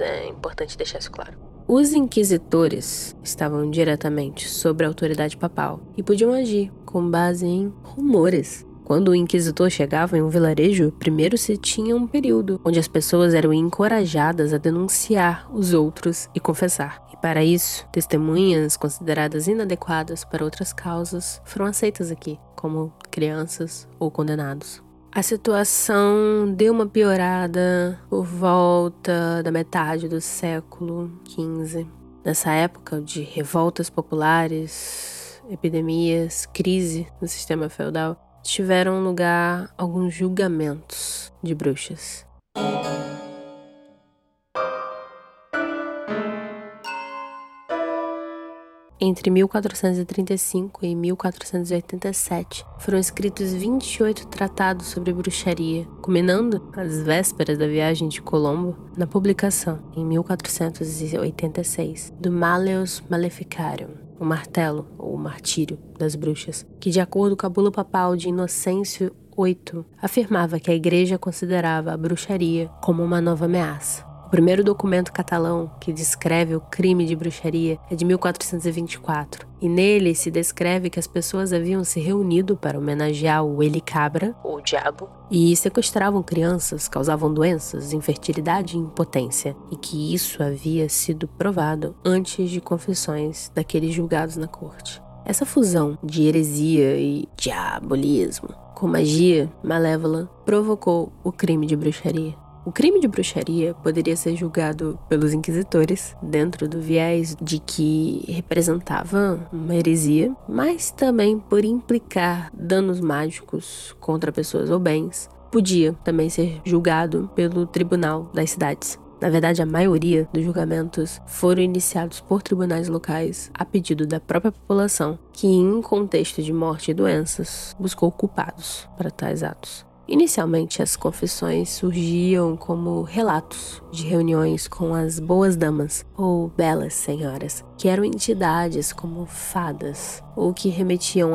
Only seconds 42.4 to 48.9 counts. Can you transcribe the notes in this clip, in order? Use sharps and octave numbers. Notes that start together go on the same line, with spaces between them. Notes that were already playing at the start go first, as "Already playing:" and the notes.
D3 D#3 G#3 B3 C#4
D4 C#5 D#5
C5 D#5 D6 F6
D4 E4 D5 E5 F#6
G#3 A3
C#4 A#5 C6 F#6 E7
E4 B4 D5